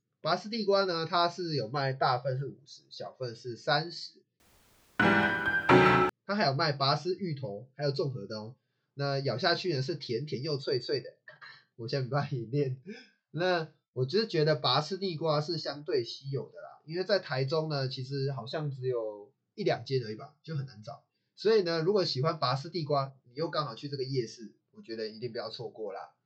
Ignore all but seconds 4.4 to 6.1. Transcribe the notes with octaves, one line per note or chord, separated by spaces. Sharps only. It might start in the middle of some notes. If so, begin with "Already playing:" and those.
G#2 E3 G3 F#6
G6
G6
D2 C3 D#3 F#3
E6